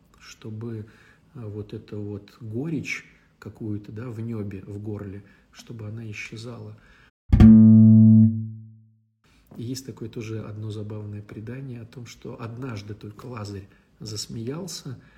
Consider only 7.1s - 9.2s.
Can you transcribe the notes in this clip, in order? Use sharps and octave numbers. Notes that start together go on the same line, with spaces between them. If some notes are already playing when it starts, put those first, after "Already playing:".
B2
A2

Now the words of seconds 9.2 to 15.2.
И есть такое тоже одно забавное предание о том, что однажды только Лазарь засмеялся,